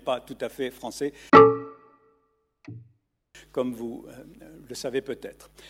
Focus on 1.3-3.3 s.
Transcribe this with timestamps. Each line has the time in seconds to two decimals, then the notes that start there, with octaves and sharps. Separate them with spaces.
1.33 C#4 A4 D6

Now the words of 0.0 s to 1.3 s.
pas tout à fait français,